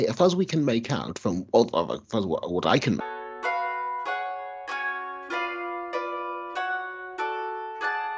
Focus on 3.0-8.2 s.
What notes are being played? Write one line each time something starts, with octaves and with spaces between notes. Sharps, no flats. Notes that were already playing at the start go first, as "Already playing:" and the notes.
Already playing: B3 F#4 A4 C#5
F#4 B4 F5
G#4 C#5 F#5
C#4 F#4 C#5 G#5
F4 B4 D5 F5
F4 B4 D5
F#4 C#5 F#5
F#4 A4 D5
G#4 D5 F#5 A5